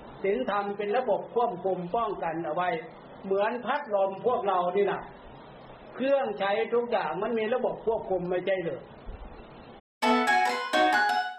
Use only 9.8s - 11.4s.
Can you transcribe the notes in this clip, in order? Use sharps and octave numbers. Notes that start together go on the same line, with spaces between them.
B3 A4 E5 A5
F#4 G#5
B4 G#5 C6
D#4 F#4 C#5
G#4 F#6
F#5